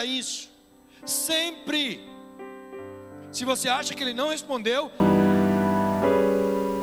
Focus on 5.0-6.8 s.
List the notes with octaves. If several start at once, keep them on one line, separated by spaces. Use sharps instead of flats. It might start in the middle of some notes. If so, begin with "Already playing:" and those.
Already playing: G2 E3 G3 B3 D#4
G3 C#4 G#4 B4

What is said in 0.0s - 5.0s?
isso. Sempre. Se você acha que ele não respondeu,